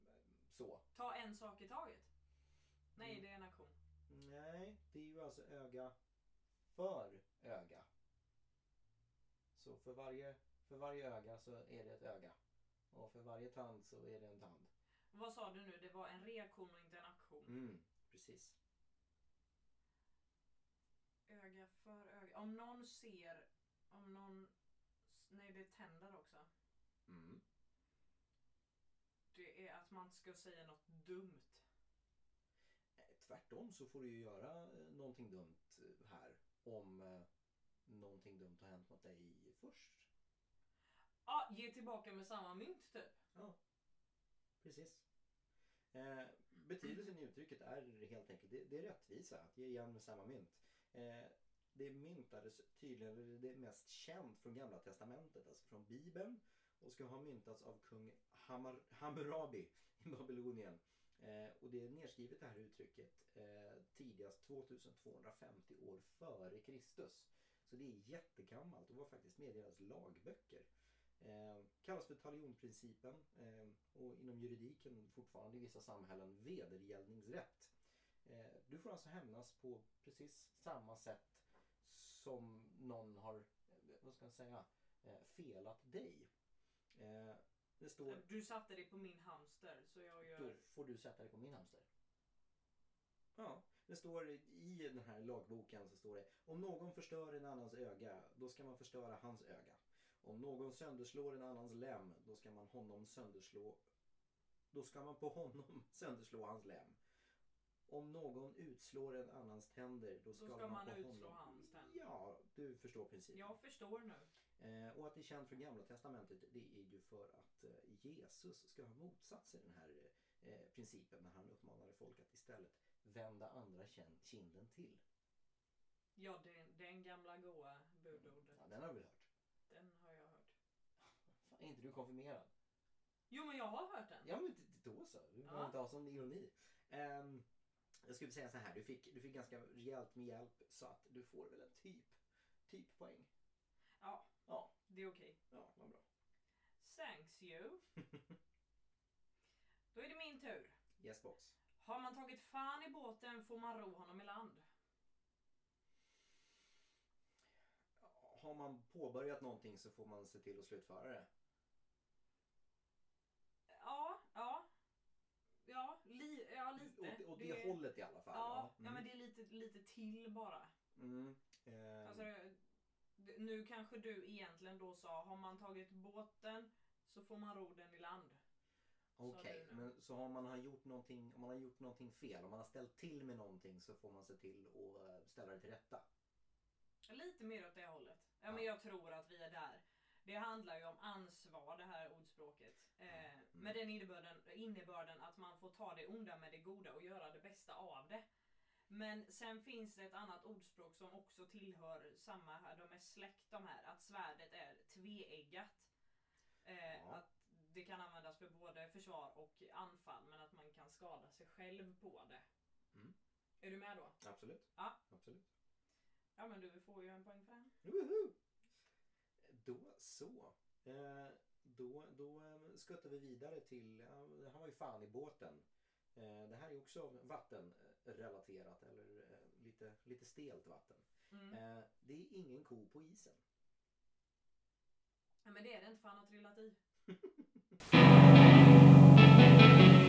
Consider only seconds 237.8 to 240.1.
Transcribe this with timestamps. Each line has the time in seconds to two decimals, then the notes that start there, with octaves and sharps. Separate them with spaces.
237.93 F#2 C#3 E3 B3
238.35 B3
239.17 A3
239.39 B3
239.59 A3
239.79 F#3